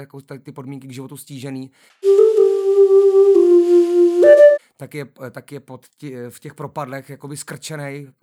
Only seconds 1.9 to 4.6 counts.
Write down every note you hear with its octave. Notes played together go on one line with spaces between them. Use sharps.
G4
A4
A4
G4
F4
D5
D5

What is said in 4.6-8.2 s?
tak je, tak je pod tí, v těch propadlech jakoby skrčený